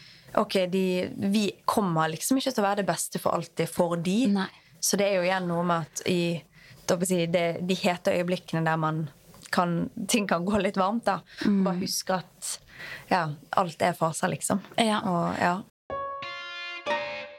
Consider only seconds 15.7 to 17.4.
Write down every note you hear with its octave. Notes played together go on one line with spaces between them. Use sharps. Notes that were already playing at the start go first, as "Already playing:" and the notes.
C#5
F4
C5 D5 G#5 A#5